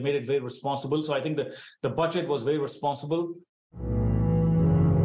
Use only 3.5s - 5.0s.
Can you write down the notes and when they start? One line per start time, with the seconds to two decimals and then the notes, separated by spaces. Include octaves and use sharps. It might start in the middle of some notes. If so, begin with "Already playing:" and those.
3.75 B1 A2 E3
4.53 G#1 F#2 C#3